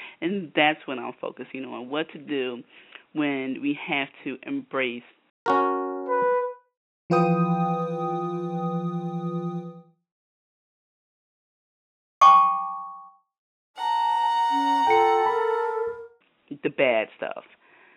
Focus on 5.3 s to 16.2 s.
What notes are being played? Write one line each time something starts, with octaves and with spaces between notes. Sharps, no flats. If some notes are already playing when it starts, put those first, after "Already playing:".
C#4 F#4 A#4
B4
E3 F3 F4 B4 G5 D#6
G5 A5 C#6 D6
F#5 A5 A#5
C#4
F4 A4 G5 C#7
A#4 B5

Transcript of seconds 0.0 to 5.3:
And that's when I'm focusing on what to do when we have to embrace